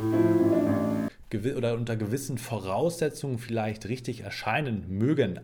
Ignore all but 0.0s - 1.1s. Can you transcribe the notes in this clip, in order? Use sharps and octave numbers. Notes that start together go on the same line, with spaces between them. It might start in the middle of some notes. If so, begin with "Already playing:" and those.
Already playing: A2
F3 E4
A1
D4
A1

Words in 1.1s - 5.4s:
oder unter gewissen Voraussetzungen vielleicht richtig erscheinen mögen.